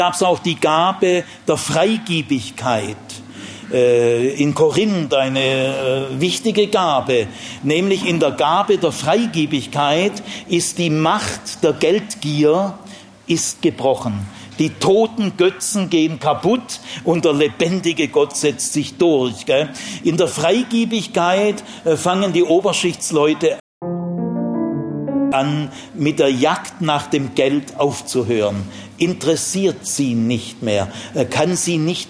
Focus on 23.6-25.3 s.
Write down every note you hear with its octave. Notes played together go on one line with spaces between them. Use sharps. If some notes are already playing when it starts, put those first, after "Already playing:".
F3
F3
A#3
D4
E4
D3
A3
C#4